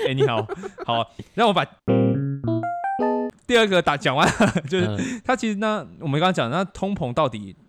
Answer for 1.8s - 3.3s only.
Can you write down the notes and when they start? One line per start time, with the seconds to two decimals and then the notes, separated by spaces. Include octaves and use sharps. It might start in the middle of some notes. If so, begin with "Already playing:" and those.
1.88 A#2 G3 A#3 C4
2.14 C#3
2.44 A#2 E4
2.63 F5
2.84 G5
2.99 B3 G#4 D#5 A5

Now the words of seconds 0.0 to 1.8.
哎， 你好，好，让我把